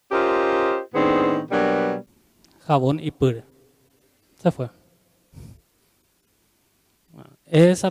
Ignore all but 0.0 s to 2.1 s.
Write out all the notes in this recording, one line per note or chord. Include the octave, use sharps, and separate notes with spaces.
C#4 F4 G4 A#4 C5 D#5
A2 D#3 B3 C4 D4 G#4
B2 F#3 G3 A#3 B3 D4